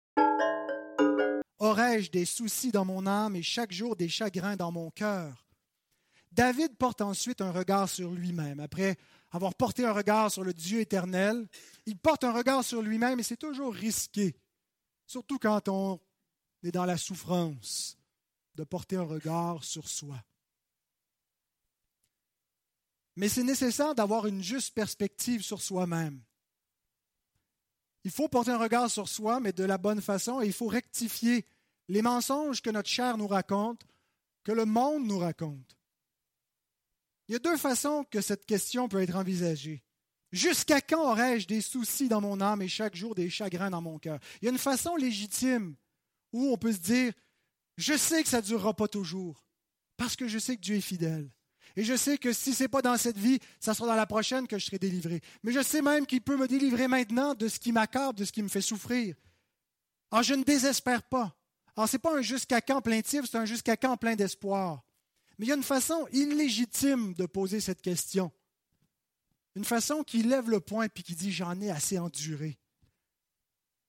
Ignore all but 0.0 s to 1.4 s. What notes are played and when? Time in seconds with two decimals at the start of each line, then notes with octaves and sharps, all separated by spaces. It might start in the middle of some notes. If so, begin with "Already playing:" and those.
0.17 D#4 G#4 B4 D5 A5
0.39 C#5 D5 E5 C6
0.69 C#5
0.98 D4 G#4 A4 C5 B5 D#6
1.18 G#4 C5 D5 F#5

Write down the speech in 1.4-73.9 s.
aurais-je des soucis dans mon âme et chaque jour des chagrins dans mon cœur? David porte ensuite un regard sur lui-même. Après avoir porté un regard sur le Dieu éternel, il porte un regard sur lui-même et c'est toujours risqué, surtout quand on est dans la souffrance, de porter un regard sur soi. Mais c'est nécessaire d'avoir une juste perspective sur soi-même. Il faut porter un regard sur soi, mais de la bonne façon, et il faut rectifier les mensonges que notre chair nous raconte, que le monde nous raconte. Il y a deux façons que cette question peut être envisagée. Jusqu'à quand aurais-je des soucis dans mon âme et chaque jour des chagrins dans mon cœur? Il y a une façon légitime où on peut se dire, je sais que ça ne durera pas toujours, parce que je sais que Dieu est fidèle. Et je sais que si ce n'est pas dans cette vie, ça sera dans la prochaine que je serai délivré. Mais je sais même qu'il peut me délivrer maintenant de ce qui m'accorde, de ce qui me fait souffrir. Alors je ne désespère pas. Alors ce n'est pas un jusqu'à quand plaintif, c'est un jusqu'à quand plein d'espoir. Mais il y a une façon illégitime de poser cette question. Une façon qui lève le poing et qui dit J'en ai assez enduré.